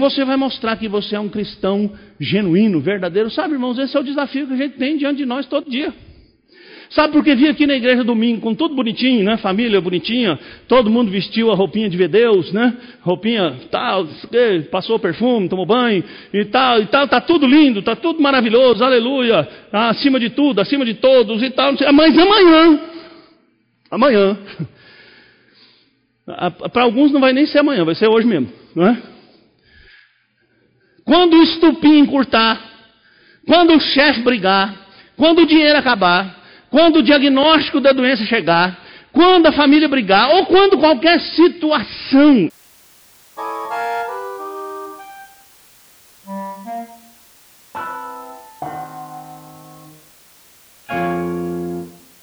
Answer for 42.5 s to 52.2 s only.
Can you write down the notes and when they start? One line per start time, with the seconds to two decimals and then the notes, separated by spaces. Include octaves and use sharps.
43.38 E4 A4 C#5 D#5 G#5 D6
43.70 A#4 F5 G#5 A5
44.08 G4 B4
44.39 D#4 G4
44.99 G5
46.26 G3
46.65 A#3
47.75 C4 E4 B4 A5
48.62 D#3 C4 F#5
50.89 F2 A#3 C#5 F5 G#5